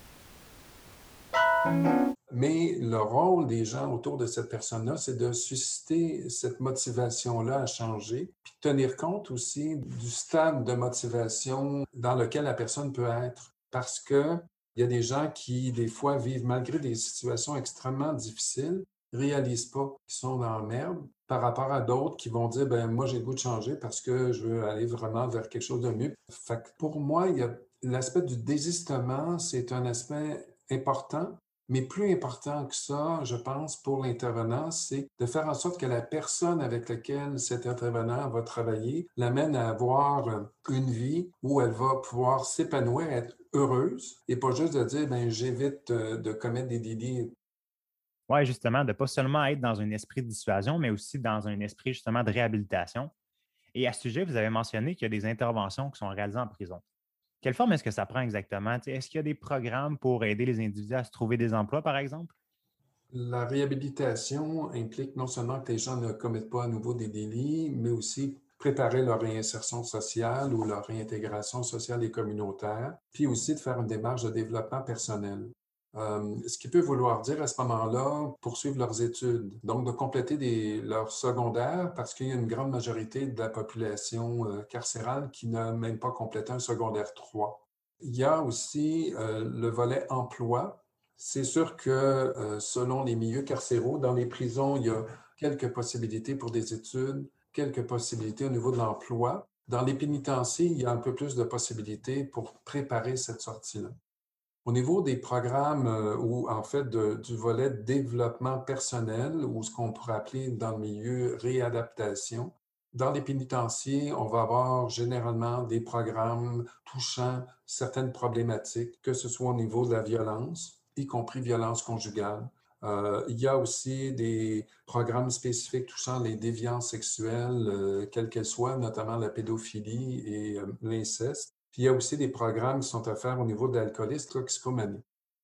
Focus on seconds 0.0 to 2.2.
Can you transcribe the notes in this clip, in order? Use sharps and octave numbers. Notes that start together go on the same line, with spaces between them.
C5 E5 A#5 B5 F#6
E3 C#4
B3 C#4 D4 F4